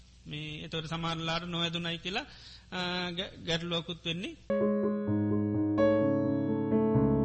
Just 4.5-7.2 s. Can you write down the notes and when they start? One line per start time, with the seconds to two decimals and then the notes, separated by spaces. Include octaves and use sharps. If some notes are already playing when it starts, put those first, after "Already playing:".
Already playing: G#3 C#5
4.61 G#3
4.83 G#3
5.07 G#2
5.30 G#3
5.54 G#2
5.77 A3 C#5
6.00 C#3
6.25 C#3
6.48 A3
6.71 A3
6.94 C#2